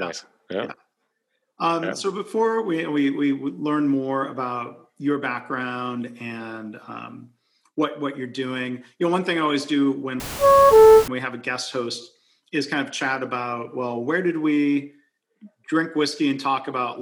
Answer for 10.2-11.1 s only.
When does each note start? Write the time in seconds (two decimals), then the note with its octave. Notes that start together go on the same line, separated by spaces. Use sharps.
10.42 C#5
10.71 A4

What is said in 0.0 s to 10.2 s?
nice. Yeah. Yeah. Um, Yeah. So before we, we we learn more about your background and um, what what you're doing, you know, one thing I always do when